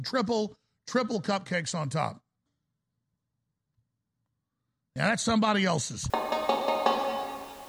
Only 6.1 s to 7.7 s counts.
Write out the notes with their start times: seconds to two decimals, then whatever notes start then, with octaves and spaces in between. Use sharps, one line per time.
6.14 D#4
6.32 D#4
6.49 C#4
6.68 D#4
6.86 C#4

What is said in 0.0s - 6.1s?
Triple, triple cupcakes on top. Now that's somebody else's.